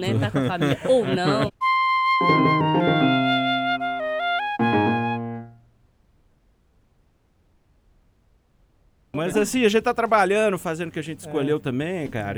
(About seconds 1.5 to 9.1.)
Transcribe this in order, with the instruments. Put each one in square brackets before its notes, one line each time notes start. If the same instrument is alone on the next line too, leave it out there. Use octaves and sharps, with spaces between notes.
[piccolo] C6
[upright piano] F3
D#3
C3
D#3
[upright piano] D#3 [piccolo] A#5
[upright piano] F3
[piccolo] F5
[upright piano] D#3
C3
[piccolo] F5
D#5
F5
G#5
[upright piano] A#2 [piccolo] G#5
[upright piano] G#2
A#2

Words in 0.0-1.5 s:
né? Tá com a família. Ou não.